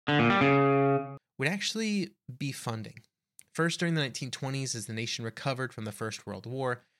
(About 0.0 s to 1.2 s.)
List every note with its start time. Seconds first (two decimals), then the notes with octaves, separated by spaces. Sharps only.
0.08 D3
0.19 A#2
0.30 G3
0.41 C#3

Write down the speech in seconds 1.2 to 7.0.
would actually be funding. First during the 1920s as the nation recovered from the First World War,